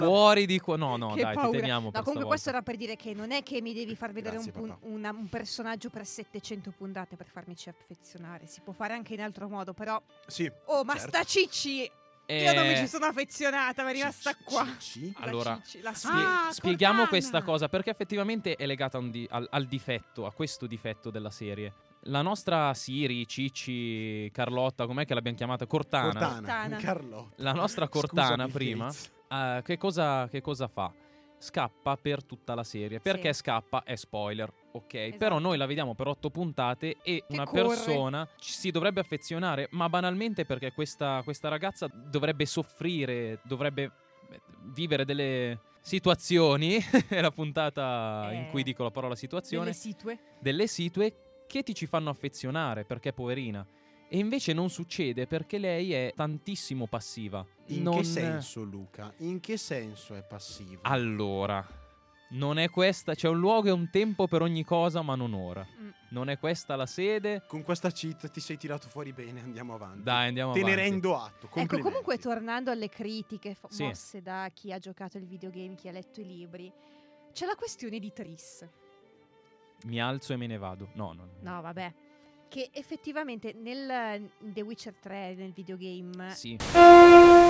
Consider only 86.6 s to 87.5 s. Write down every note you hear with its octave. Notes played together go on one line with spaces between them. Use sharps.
F4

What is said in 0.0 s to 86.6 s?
Fuori di qua. No, no, Che dai, paura. ti teniamo No, per comunque questo stavolta. era per dire che non è che mi devi far vedere un, Grazie, pun- papà. una- un personaggio per 700 puntate per farmici affezionare. Si può fare anche in altro modo, però... Sì. Oh, ma certo. sta Cicci! Io non mi Eh, ci sono affezionata, mi è rimasta Ci- qua. ci- ci? La Allora, Cicci, la spie- spie- spieghiamo Cortana! questa cosa perché effettivamente è legata a un di- al, al difetto, a questo difetto della serie. La nostra Siri, Cicci, Carlotta, com'è che l'abbiamo chiamata? Cortana. Cortana, Cortana. Carlotta. La nostra Cortana Bill prima, eh, che, cosa, che cosa fa? Scappa per tutta la serie. Perché Sì. scappa è spoiler, ok? Esatto. Però noi la vediamo per otto puntate e Che una corre. persona ci si dovrebbe affezionare, ma banalmente perché questa, questa ragazza dovrebbe soffrire, dovrebbe eh, vivere delle situazioni. è la puntata in Eh, cui dico la parola situazione Delle situe. delle situe che ti ci fanno affezionare perché è poverina. E invece non succede perché lei è tantissimo passiva. In Non- che senso, Luca? In che senso è passivo? Allora, non è questa, c'è un luogo e un tempo per ogni cosa, ma non ora. Mm. Non è questa la sede. Con questa cheat ti sei tirato fuori bene, andiamo avanti. Dai, andiamo Te ne avanti. rendo atto. Ecco, comunque tornando alle critiche fa- Sì. mosse da chi ha giocato il videogame, chi ha letto i libri, c'è la questione di Triss. Mi alzo e me ne vado. No, no. no. No, vabbè. Che effettivamente nel The Witcher 3, nel videogame, Sì.